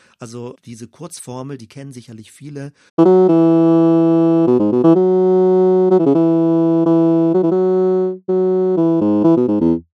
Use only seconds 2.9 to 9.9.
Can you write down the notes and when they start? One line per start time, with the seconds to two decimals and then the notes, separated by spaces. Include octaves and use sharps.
2.98 E3
3.05 F#3
3.29 E3
4.47 B2
4.60 G#2
4.72 B2
4.84 E3
4.95 F#3
5.91 F#3
5.99 E3
6.06 C#3
6.15 E3
6.86 E3
7.34 F#3
7.43 E3
7.51 F#3
8.29 F#3
8.77 E3
9.01 G#2
9.24 E3
9.37 B2
9.48 G#2
9.61 E2